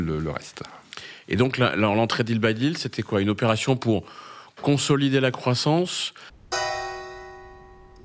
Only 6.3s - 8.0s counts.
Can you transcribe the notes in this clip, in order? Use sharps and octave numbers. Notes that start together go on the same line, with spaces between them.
F#4 B4 D#5 E5 F#5 G5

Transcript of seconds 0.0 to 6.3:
le, reste. Et donc l'entrée Deal by Deal, c'était quoi? Une opération pour consolider la croissance,